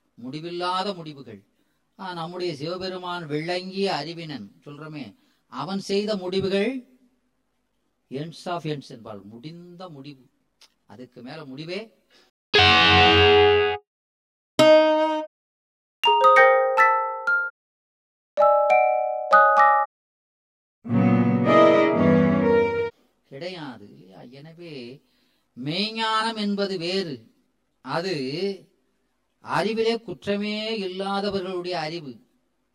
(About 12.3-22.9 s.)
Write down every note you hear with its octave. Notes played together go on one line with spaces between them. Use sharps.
G#4 F#5
D#4
G#4 A#5 F7
C5 D#6
A#4 C5 G5 G6 A#6 C#7
A5 E6 A6 B6
F6
D5 D#5 G#5 E6
D#5 F#5 D7
C#5 D#5 G#5 D#6 F#6
G#5 D6 E6 A#6
A#2 C#3 F#3 B3
D4 E4 G#4 A#4 D5 D#5
E2 G2 E3 C#4
A#4